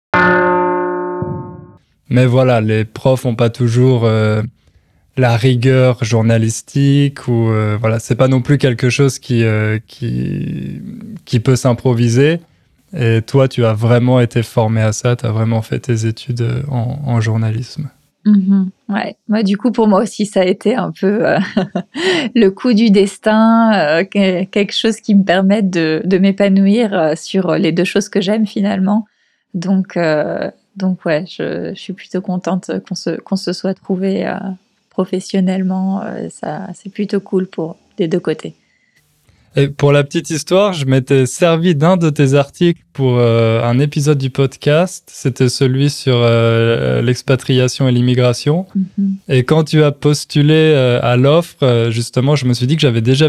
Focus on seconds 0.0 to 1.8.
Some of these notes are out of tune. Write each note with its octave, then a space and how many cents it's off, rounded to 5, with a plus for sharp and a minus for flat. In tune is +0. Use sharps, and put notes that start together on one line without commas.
F3 +40 D4 +0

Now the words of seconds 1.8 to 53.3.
Mais voilà, les profs ont pas toujours euh, la rigueur journalistique ou euh, voilà, c'est pas non plus quelque chose qui euh, qui qui peut s'improviser. Et toi, tu as vraiment été formé à ça, tu as vraiment fait tes études en, en journalisme. Mm-hmm. ouais, moi du coup pour moi aussi ça a été un peu le coup du destin, quelque chose qui me permette de, m'épanouir sur les deux choses que j'aime finalement. Donc donc ouais, je, suis plutôt contente qu'on se, qu'on se soit trouvé euh, professionnellement. Euh, ça, c'est plutôt cool pour des deux côtés. Et pour la petite histoire, je m'étais servi d'un de tes articles pour euh, un épisode du podcast. C'était celui sur l'expatriation et l'immigration. Mm-hmm. Et quand tu as postulé à l'offre, justement, je me suis dit que j'avais déjà